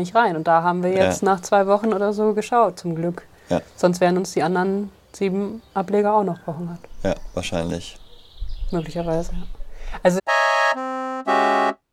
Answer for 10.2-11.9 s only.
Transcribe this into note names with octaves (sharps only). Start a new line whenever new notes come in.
C#5 D#5 E5 G#5 A#5
C4
G#3 C#4 F#4 G4 E5